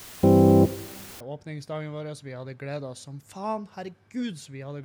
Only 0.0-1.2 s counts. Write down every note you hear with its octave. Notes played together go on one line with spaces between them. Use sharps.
G2 E3 G3 C4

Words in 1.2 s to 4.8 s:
åpningsdagen vår. Så vi hadde gleda oss som faen. Herregud, så vi hadde